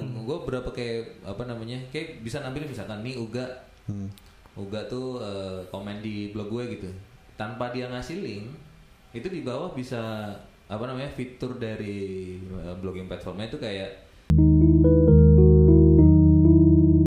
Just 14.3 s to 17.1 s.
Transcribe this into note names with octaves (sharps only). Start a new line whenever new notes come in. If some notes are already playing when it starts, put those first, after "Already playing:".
Already playing: D#2 D#3 G#3
D#4
E4
B4
D#2 D#3 G#3 A#4
F#4
E4
E2 D#3 F#3 D#4
E4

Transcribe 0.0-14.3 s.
gue berapa kayak apa namanya kayak bisa nampilin misalkan nih Uga Hmm. Uga tuh eh, komen di blog gue gitu. tanpa dia ngasih link itu di bawah bisa apa namanya fitur dari uh, blogging platformnya itu kayak